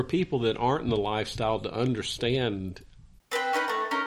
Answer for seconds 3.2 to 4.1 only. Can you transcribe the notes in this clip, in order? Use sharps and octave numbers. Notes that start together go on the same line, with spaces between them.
C4 B4 C5 G5
C#4 D#4 B4 B5
A3 A#5
C#4 D#4 A#4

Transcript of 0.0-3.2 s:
people that aren't in the lifestyle to understand